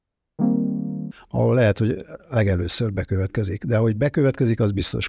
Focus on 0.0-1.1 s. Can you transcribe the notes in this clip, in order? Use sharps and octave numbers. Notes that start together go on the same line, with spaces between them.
D#3 G3 A#3 C4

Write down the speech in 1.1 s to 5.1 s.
ahol lehet, hogy legelőször bekövetkezik. De hogy bekövetkezik, az biztos.